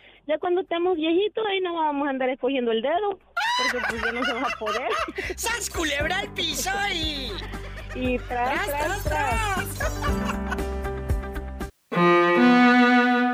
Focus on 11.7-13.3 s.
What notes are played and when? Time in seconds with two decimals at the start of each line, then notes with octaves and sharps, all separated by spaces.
11.94 F3
12.39 B3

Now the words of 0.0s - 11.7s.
Ya cuando estemos viejitos, ahí no vamos a andar escogiendo el dedo, porque pues ya no se va a poder. ¡Sas culebra al piso y... Y tras, tras, tras.